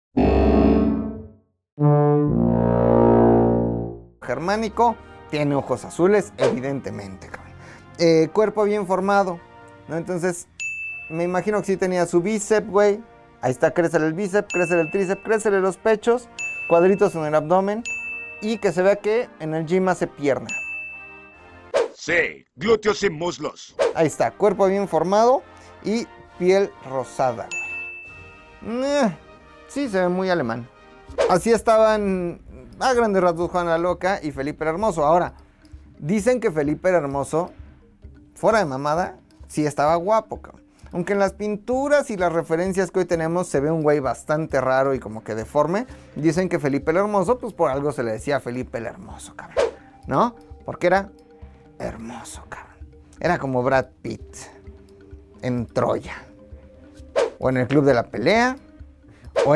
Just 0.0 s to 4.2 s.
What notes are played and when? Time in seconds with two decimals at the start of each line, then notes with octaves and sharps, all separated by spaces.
0.17 G1 C#2 F#2 A3
1.79 D3
2.28 A#1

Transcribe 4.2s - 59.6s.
Germánico. Tiene ojos azules, evidentemente, cabrón. Eh, cuerpo bien formado, ¿no? Entonces, me imagino que sí tenía su bíceps, güey. Ahí está, crece el bíceps, crece el tríceps, crece los pechos, cuadritos en el abdomen y que se vea que en el gym hace pierna. Sí, glúteos y muslos. Ahí está, cuerpo bien formado y piel rosada. Eh, sí, se ve muy alemán. Así estaban a grandes rasgos Juan la Loca y Felipe el Hermoso. Ahora, dicen que Felipe el Hermoso, fuera de mamada, sí estaba guapo, cabrón. Aunque en las pinturas y las referencias que hoy tenemos se ve un güey bastante raro y como que deforme, dicen que Felipe el Hermoso, pues por algo se le decía Felipe el Hermoso, cabrón. ¿No? Porque era hermoso, cabrón. Era como Brad Pitt en Troya. O en el Club de la Pelea. O